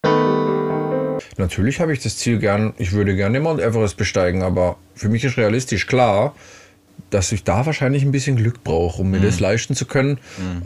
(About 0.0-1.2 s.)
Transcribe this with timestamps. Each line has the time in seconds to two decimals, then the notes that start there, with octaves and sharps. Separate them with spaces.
0.04 D#3 A3 B3
0.26 G3
0.47 G3
0.70 D#3
0.91 C4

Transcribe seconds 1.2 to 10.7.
Natürlich habe ich das Ziel gern, ich würde gerne Mount Everest besteigen, aber für mich ist realistisch klar, dass ich da wahrscheinlich ein bisschen Glück brauche, um mir mhm. das leisten zu können. Mhm.